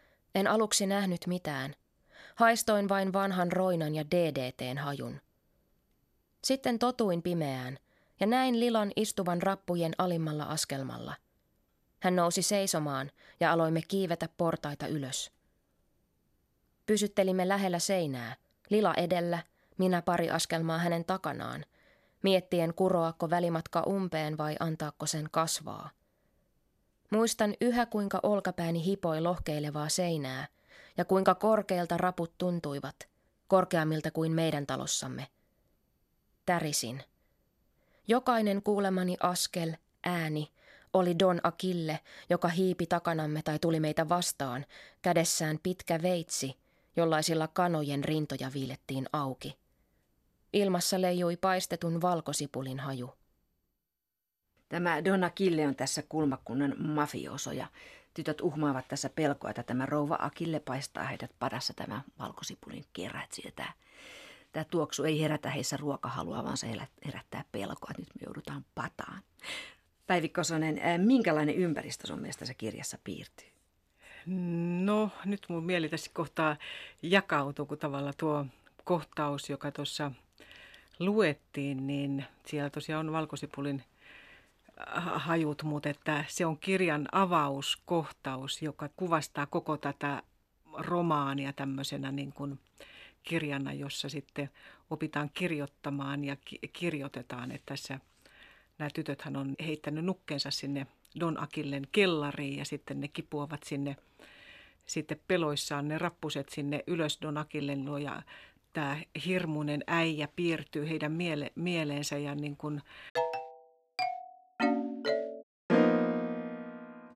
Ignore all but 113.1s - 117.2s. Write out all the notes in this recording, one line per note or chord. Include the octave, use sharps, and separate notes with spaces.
B4 E5 G#5 A#5
G5
F5 F#5
A#3 C#4 D4 F#4 D5 F5
A4 C#5 D5 E5
F3 A#3 B3 D#4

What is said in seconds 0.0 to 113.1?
en aluksi nähnyt mitään. Haistoin vain vanhan roinan ja DDTn hajun. Sitten totuin pimeään ja näin Lilan istuvan rappujen alimmalla askelmalla. Hän nousi seisomaan ja aloimme kiivetä portaita ylös. Pysyttelimme lähellä seinää, Lila edellä– minä pari askelmaa hänen takanaan, miettien kuroako välimatka umpeen vai antaako sen kasvaa. Muistan yhä kuinka olkapääni hipoi lohkeilevaa seinää ja kuinka korkealta raput tuntuivat, korkeammilta kuin meidän talossamme. tärisin. Jokainen kuulemani askel, ääni, oli Don Akille, joka hiipi takanamme tai tuli meitä vastaan, kädessään pitkä veitsi, jollaisilla kanojen rintoja viilettiin auki. Ilmassa leijui paistetun valkosipulin haju. Tämä Donna Kille on tässä kulmakunnan mafioso ja tytöt uhmaavat tässä pelkoa, että tämä rouva Akille paistaa heidät padassa tämä valkosipulin kerät. Tämä, tämä tuoksu ei herätä heissä ruokahalua, vaan se herättää pelkoa, että nyt me joudutaan pataan. Päivi Kosonen, minkälainen ympäristö sun mielestä se kirjassa piirtyy? No nyt mun mieli tässä kohtaa jakautuu, kun tavalla tuo kohtaus, joka tuossa luettiin, niin siellä tosiaan on valkosipulin hajut, mutta että se on kirjan avauskohtaus, joka kuvastaa koko tätä romaania tämmöisenä niin kuin kirjana, jossa sitten opitaan kirjoittamaan ja kirjoitetaan. Että tässä nämä tytöthän on heittänyt nukkeensa sinne Don Akillen kellariin ja sitten ne kipuavat sinne sitten peloissaan ne rappuset sinne ylös Don Akillen luo ja tämä hirmuinen äijä piirtyy heidän miele- mieleensä ja niin kuin